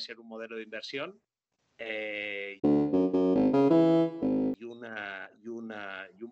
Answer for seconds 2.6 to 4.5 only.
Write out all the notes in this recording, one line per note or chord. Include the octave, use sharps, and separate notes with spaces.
D2
F#2
F#2
G#1
C#3
E3
G#1